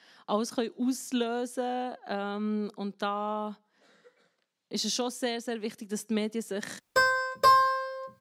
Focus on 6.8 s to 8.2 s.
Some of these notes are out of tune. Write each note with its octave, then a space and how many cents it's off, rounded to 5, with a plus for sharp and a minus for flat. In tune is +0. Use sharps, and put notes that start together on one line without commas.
C5 -15
C5 +15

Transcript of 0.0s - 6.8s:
alles können auslösen ähm, und da ist es schon sehr, sehr wichtig, dass die Medien sich